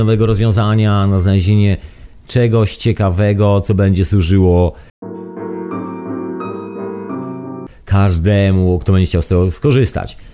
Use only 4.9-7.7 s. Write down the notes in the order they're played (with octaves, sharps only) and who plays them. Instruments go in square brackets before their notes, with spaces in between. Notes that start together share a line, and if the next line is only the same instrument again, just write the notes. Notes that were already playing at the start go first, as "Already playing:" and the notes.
[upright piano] A2 F#3 A#3
A2 F#3 A#3
A2 F#3 C4 D6
A2 F#3 C4
A2 G3 A#3 D#6
A2 G3 A#3
C3 F#3 C4 D6
C3 F#3 C4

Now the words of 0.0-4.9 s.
nowego rozwiązania, na znalezienie czegoś ciekawego, co będzie służyło